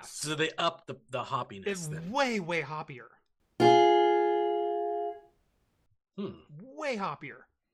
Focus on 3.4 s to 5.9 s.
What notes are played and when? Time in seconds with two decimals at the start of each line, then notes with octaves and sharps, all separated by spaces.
3.60 F4 G#4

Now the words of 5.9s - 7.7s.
Hmm. way hoppier.